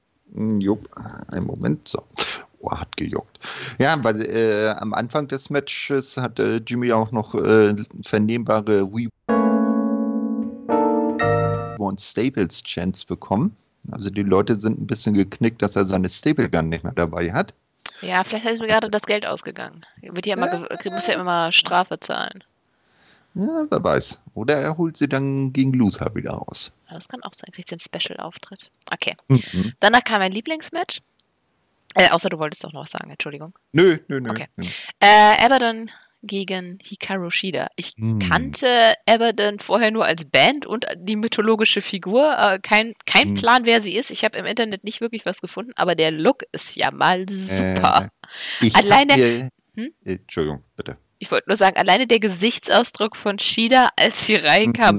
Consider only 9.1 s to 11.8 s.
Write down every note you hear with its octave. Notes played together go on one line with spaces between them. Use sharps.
A3 A#3 C#4 B4 C#5
A#3 D4 D#4 A4
G#1 A#4 D5 F5 E6 A#6